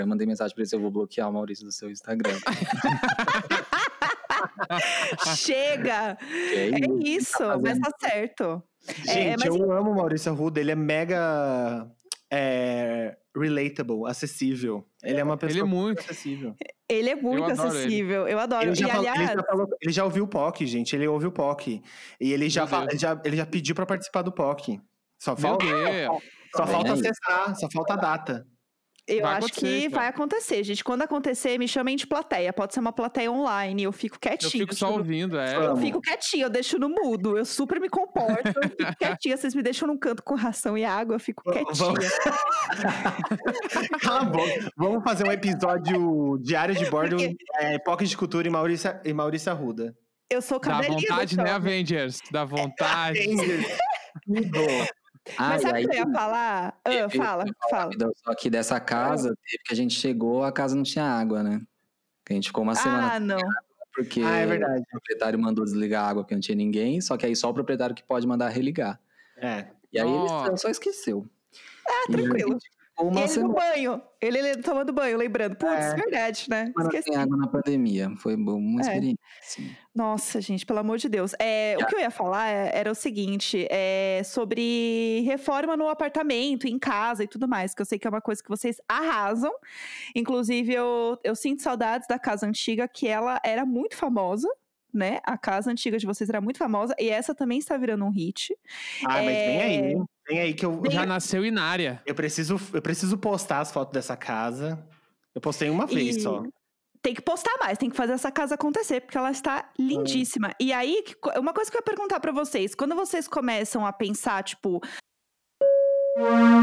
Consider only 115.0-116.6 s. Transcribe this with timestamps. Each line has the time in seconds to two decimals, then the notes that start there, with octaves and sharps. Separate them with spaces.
115.61 C#5
116.15 A#3